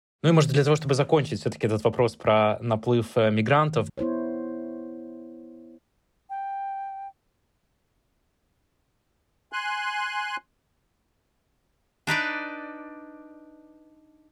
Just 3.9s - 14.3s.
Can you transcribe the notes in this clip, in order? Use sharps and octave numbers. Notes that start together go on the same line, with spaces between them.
B3 E4 C5 C#5
G5
G#5 C6 F#6
D4 D#4 B4 D5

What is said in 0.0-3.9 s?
Ну и, может, для того, чтобы закончить все-таки этот вопрос про наплыв э, мигрантов в